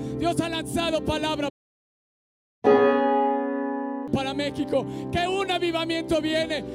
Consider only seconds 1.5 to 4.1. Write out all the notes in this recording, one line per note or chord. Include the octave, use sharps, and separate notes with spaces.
B3 C#4 G#4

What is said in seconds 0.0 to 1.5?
Dios ha lanzado palabra